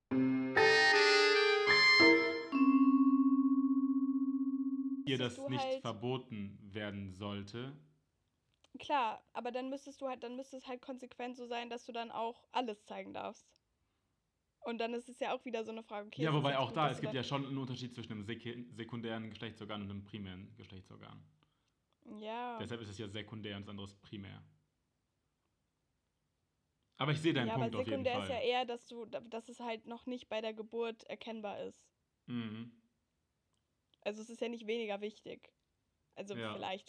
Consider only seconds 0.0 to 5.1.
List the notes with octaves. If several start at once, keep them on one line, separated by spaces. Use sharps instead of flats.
C3
D#4 G4 A4 A6
D4 G#4
G5
C6 D6 G#6 A6
E4 A#4
C4 C#4